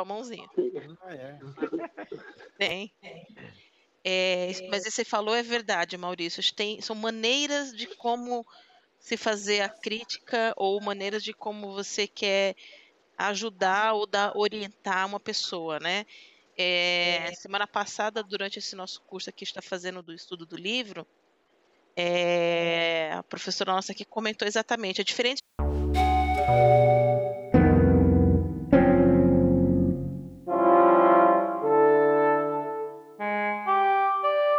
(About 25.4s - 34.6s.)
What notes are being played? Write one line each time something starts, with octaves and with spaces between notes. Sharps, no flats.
D2
F4 G4 G#4 F#5
G3 G#4
B2
C2 F2 D#3 B3
F#1 F3 C4 C#4
F3 G3 C#4 E4 F4
D3 E4 A4
G#3
G4
D5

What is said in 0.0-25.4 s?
a mãozinha. Ah, é. Tem. É, mas você falou é verdade, Maurício. Tem, são maneiras de como se fazer a crítica ou maneiras de como você quer ajudar ou dar, orientar uma pessoa, né? É, semana passada, durante esse nosso curso aqui, está fazendo do estudo do livro, é, a professora nossa aqui comentou exatamente. É diferente